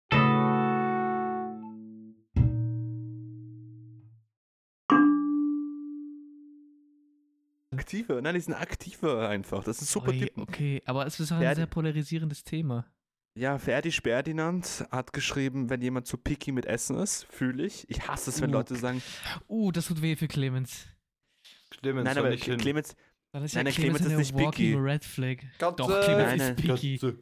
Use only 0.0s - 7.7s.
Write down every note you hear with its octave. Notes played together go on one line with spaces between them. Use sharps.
A2 C#3 A3 F#4 A4 B4 D#5
A#2 D#4
D4 D6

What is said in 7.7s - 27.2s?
aktive. Nein, die sind aktive einfach. Das ist super Typen. Okay, aber es ist auch ein sehr polarisierendes Thema. Ja, Ferdi Sperdinand hat geschrieben, wenn jemand zu picky mit Essen ist, fühle ich. Ich hasse es, wenn Uh. Leute sagen, Uh, das tut weh für Clemens. Clemens, nein, soll aber nicht. Clemens, Dann ist Nein, ja Clemens, Clemens ist eine nicht picky. red flag. Doch, Clemens Nein, ist picky.